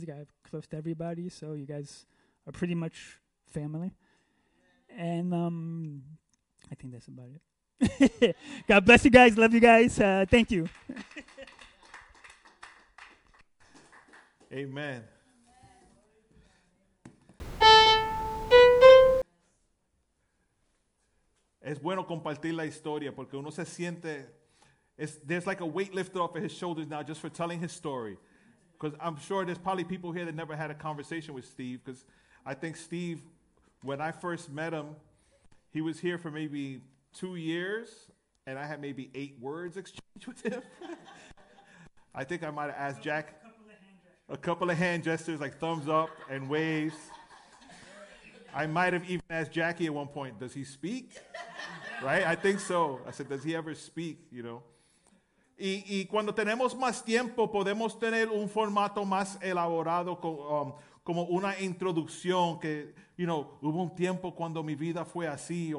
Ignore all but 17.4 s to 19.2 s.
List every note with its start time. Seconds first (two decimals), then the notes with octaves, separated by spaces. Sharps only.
17.62 A4
18.51 B4
18.81 C5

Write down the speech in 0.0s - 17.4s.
I got close to everybody. So you guys are pretty much family. And um, I think that's about it. God bless you guys. Love you guys. Uh, thank you. Amen.